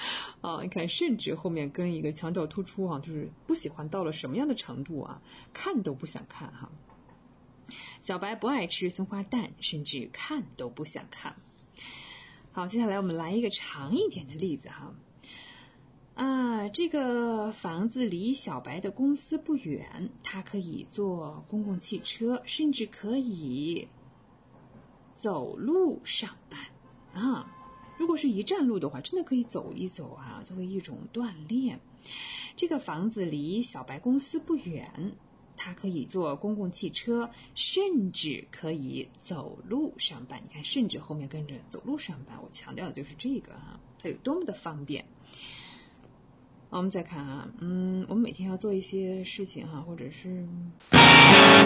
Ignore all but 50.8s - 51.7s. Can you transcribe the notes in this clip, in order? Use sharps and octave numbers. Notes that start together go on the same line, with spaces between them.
E2 C#3 A#4
G3 A3 C#4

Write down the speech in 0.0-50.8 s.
啊，你看，甚至后面跟一个强调突出啊，就是不喜欢到了什么样的程度啊，看都不想看哈。小白不爱吃松花蛋，甚至看都不想看。好，接下来我们来一个长一点的例子哈。啊，这个房子离小白的公司不远，他可以坐公共汽车，甚至可以走路上班啊。如果是一站路的话，真的可以走一走啊，作为一种锻炼。这个房子离小白公司不远，他可以坐公共汽车，甚至可以走路上班。你看，甚至后面跟着走路上班，我强调的就是这个啊，它有多么的方便。我们再看啊，嗯，我们每天要做一些事情哈，或者是